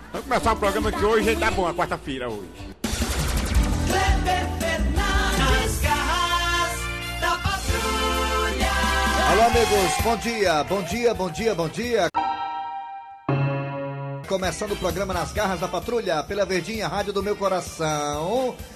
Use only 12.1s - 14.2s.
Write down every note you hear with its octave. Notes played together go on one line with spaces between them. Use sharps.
G5 A#5 E6
C#3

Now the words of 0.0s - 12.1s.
vamos começar o programa que hoje tá bom, a quarta-feira hoje. Alô, amigos, bom dia, bom dia, bom dia, bom dia.